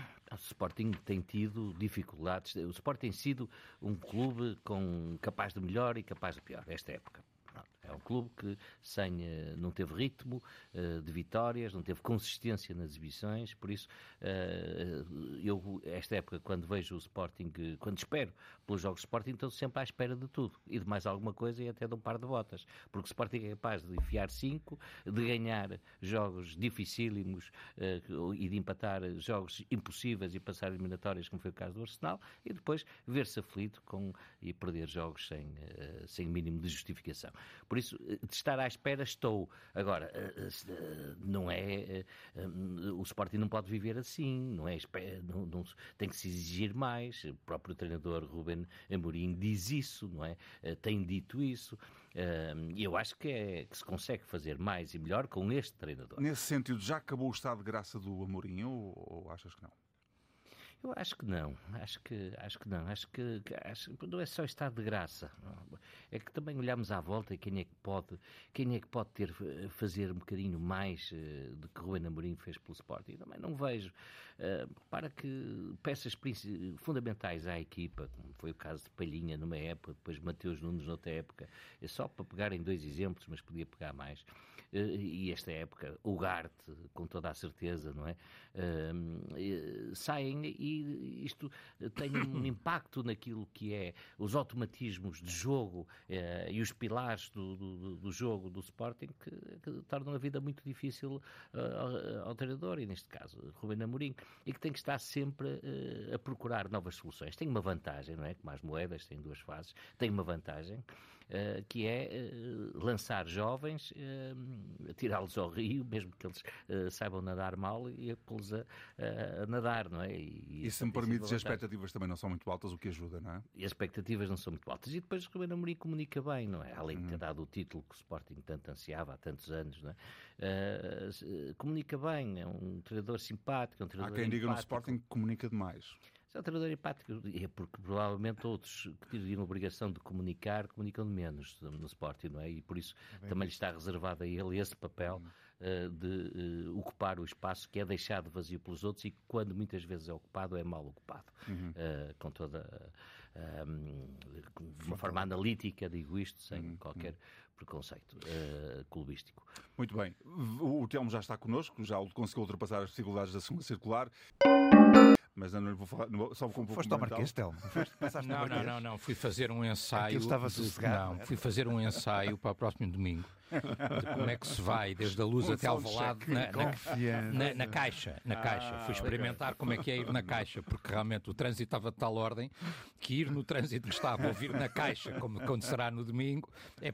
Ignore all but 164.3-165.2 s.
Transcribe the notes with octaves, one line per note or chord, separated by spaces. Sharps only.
C#4 C#5
G#3 A3 D4
A3 C#4 A#4 C5 E6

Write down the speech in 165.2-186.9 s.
mas não lhe vou falar. Só com um Foste ao Marquês, Telmo? Não, não, não, não. Fui fazer um ensaio. Aquilo estava sossegado. Não, fui fazer um ensaio para o próximo domingo de como é que se vai desde a luz até ao lado na, na, na, na, caixa. Na caixa. Ah, Fui experimentar como é que é ir na caixa, porque realmente o trânsito estava de tal ordem que ir no trânsito que estava ou vir na caixa, como acontecerá no domingo, é